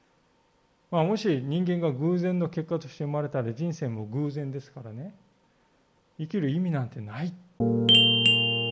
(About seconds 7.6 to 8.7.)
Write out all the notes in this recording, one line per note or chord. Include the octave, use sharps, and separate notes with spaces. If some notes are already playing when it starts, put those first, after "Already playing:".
Already playing: A#2 G3 A#3 F4 A4
G7
F7
F7